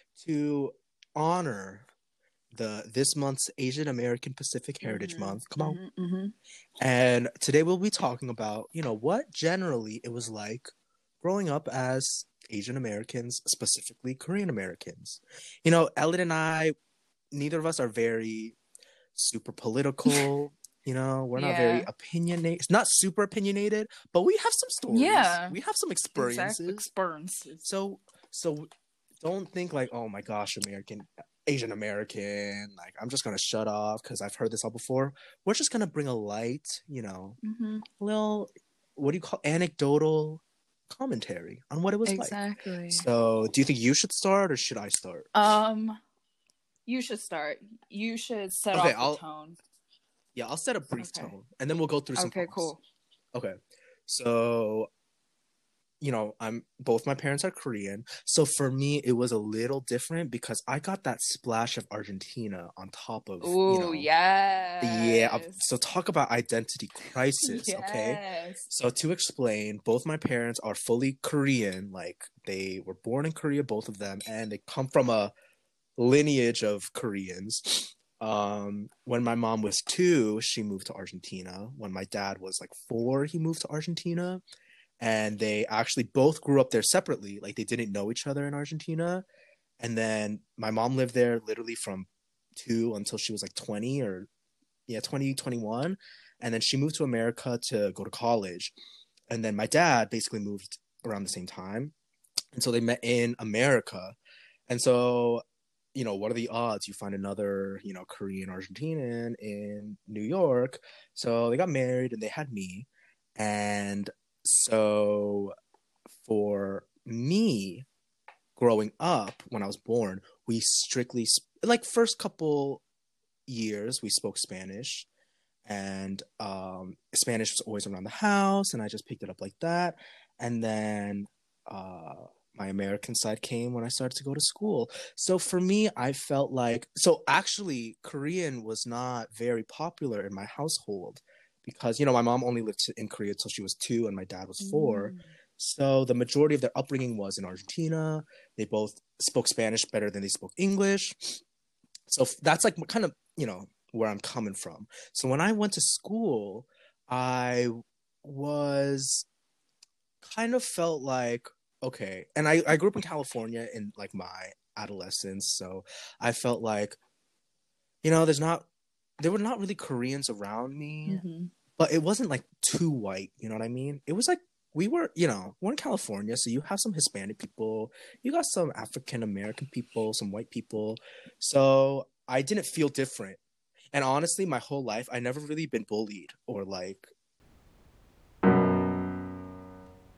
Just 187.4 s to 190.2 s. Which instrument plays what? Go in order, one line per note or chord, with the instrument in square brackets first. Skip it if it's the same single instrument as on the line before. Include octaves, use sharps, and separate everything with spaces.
[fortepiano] F#2 B2